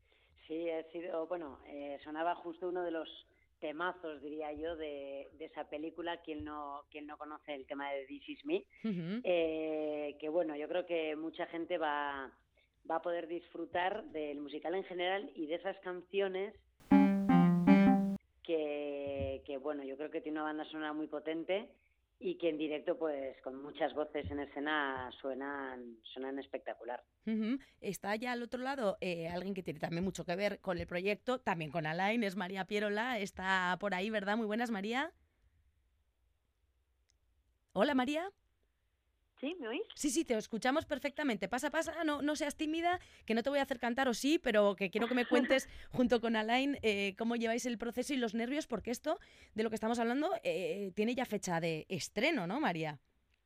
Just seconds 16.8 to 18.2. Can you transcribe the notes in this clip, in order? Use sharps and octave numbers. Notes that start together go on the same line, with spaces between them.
G3 C#4
F3 C4
G3 C#4
C4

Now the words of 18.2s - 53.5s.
que, que bueno, yo creo que tiene una banda sonora muy potente y que en directo, pues con muchas voces en escena, suenan, suenan espectacular. Está ya al otro lado eh, alguien que tiene también mucho que ver con el proyecto, también con Alain, es María Pierola, está por ahí, ¿verdad? Muy buenas, María. Hola, María. ¿Sí? ¿Me oís? Sí, sí, te escuchamos perfectamente. Pasa, pasa, no, no seas tímida, que no te voy a hacer cantar o sí, pero que quiero que me cuentes junto con Alain eh, cómo lleváis el proceso y los nervios, porque esto de lo que estamos hablando eh, tiene ya fecha de estreno, ¿no, María?